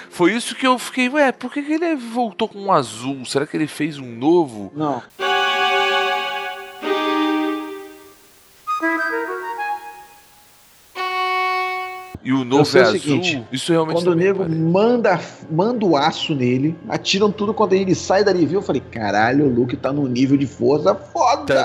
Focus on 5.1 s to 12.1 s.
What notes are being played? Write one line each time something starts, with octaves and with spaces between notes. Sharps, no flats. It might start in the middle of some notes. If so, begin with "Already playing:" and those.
G4 C#5 F#5 G#5
D#4 G4 G#4
D#6
E4
G6
A#4
F#4
A#5
G#5
F#4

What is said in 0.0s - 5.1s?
Foi isso que eu fiquei, ué, por que, que ele voltou com um azul? Será que ele fez um novo Não.